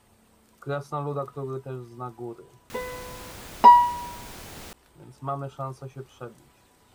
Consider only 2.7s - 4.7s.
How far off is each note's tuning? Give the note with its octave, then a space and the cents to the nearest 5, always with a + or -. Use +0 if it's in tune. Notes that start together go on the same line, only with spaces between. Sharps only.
B4 +25
B5 -40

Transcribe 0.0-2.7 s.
krasnoluda, który też zna góry,